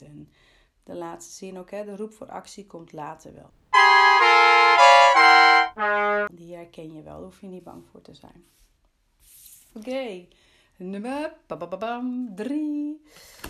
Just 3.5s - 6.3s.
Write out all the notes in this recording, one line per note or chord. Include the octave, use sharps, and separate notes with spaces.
G4 G#4 G#5 B5 C6
F4 A4 A#4 G#5 C6
C#5 D5 F5 G#5 B5
E4 A#4 F#5 G5 C6
G#3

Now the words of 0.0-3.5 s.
En de laatste zin ook, hè, de roep voor actie komt later wel.